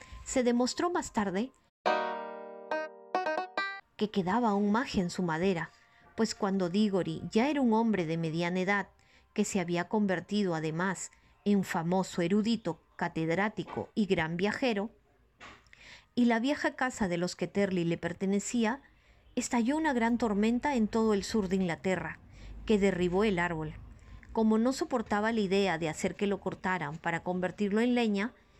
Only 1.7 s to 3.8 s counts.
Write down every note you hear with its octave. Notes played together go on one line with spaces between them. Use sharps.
G3 A#3 D#4 F#4
D#4
F#4
D#4
F#4
G4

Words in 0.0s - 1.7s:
se demostró más tarde